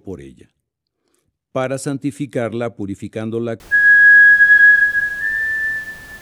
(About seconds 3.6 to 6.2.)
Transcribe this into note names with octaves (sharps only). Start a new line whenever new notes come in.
G#6
A6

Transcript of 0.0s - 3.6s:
por ella, para santificarla purificándola